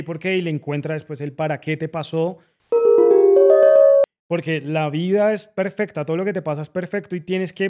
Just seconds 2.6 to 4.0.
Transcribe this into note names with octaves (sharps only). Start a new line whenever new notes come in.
A#4
G#4
F4
G4
C#5
D#5
C#5
C#5